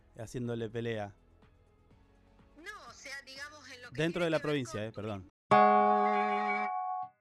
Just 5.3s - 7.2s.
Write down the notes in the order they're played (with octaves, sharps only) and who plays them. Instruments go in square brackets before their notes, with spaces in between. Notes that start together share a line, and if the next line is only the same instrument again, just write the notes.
[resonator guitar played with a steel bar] G#3 [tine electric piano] F#5 G#5 C#6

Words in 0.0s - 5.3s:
haciéndole pelea. Digamos en lo que Dentro de la provincia, eh, perdón.